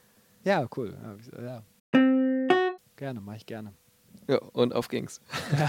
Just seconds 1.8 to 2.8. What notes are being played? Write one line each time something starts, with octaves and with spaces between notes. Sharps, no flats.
C4
F#4